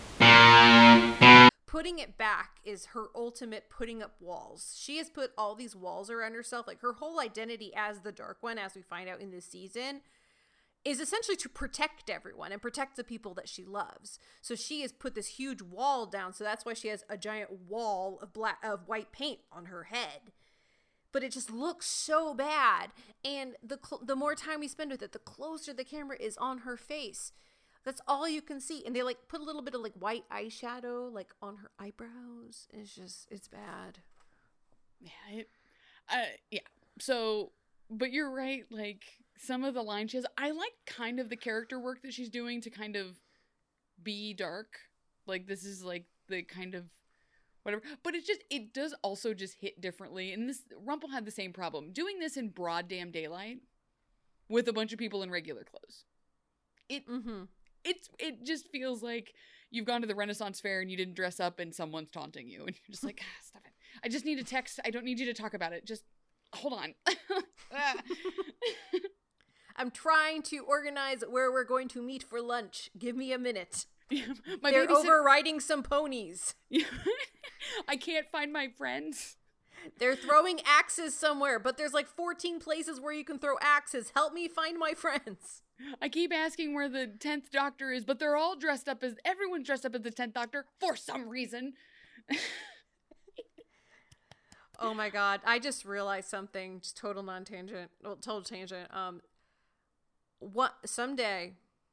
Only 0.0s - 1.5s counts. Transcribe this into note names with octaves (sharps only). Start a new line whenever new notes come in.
A#2
B2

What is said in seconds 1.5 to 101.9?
Putting it back is her ultimate putting up walls. She has put all these walls around herself. Like her whole identity as the dark one, as we find out in this season, is essentially to protect everyone and protect the people that she loves. So she has put this huge wall down. So that's why she has a giant wall of black of white paint on her head. But it just looks so bad. And the cl- the more time we spend with it, the closer the camera is on her face. That's all you can see. And they like put a little bit of like white eyeshadow like on her eyebrows. It's just it's bad. Yeah, it, uh, yeah. So, but you're right. Like some of the lines she has, I like kind of the character work that she's doing to kind of be dark. Like this is like the kind of whatever. But it just it does also just hit differently. And this Rumple had the same problem doing this in broad damn daylight with a bunch of people in regular clothes. It it's it just feels like you've gone to the Renaissance fair and you didn't dress up and someone's taunting you and you're just like ah, stop it. I just need a text. I don't need you to talk about it. Just hold on. Ah. I'm trying to organize where we're going to meet for lunch. Give me a minute. my They're babysitter- overriding some ponies. I can't find my friends. They're throwing axes somewhere, but there's like 14 places where you can throw axes. Help me find my friends. I keep asking where the 10th doctor is, but they're all dressed up as everyone's dressed up as the 10th doctor for some reason. Oh my god, I just realized something, just total non-tangent, well, total tangent. Um what someday